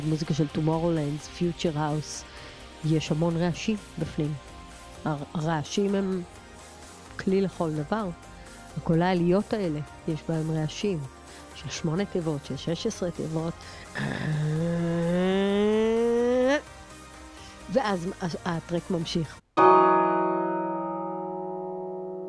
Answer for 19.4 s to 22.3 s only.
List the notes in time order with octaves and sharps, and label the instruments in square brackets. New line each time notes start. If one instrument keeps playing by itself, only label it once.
[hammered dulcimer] E3 F#3 D#5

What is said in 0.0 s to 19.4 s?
מוזיקה של טומורולנד, future house, יש המון רעשים בפנים. הר- הרעשים הם כלי לכל דבר. כל העליות האלה, יש בהם רעשים של שמונה תיבות, של 16 תיבות. ואז הטרק ממשיך,